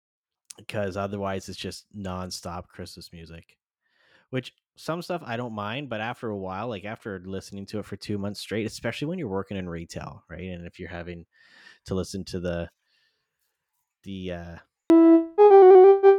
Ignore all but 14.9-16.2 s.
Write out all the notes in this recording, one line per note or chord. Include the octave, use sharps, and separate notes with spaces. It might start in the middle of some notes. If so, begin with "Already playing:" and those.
Already playing: E4
G#4
G4
F#4
G4
F#4
G4
G4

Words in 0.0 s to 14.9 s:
because otherwise it's just nonstop Christmas music. Which some stuff I don't mind, but after a while, like after listening to it for two months straight, especially when you're working in retail, right? And if you're having to listen to the the uh,